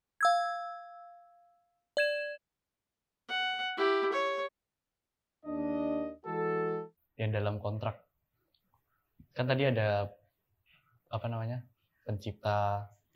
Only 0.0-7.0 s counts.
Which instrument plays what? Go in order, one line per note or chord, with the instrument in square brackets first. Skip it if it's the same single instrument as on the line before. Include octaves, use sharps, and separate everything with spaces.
[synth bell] F5 E6 G#6
D5 G#6 E7
[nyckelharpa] F#5
E4 G4
C#5
[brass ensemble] D#2 D4 D#5
E3 G#3 F#4 A4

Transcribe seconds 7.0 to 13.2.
Yang dalam kontrak. Kan tadi ada apa namanya? Pencipta